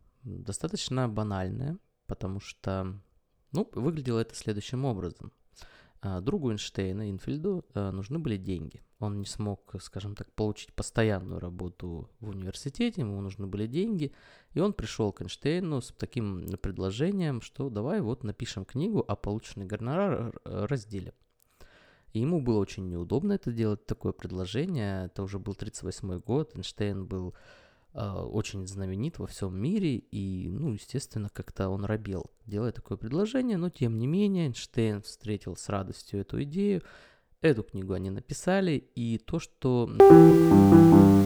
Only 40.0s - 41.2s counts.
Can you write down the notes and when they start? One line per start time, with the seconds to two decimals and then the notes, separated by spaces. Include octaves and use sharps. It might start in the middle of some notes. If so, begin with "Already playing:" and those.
Already playing: G4
40.10 E3
40.31 E3
40.51 G2
40.72 E3
40.92 G2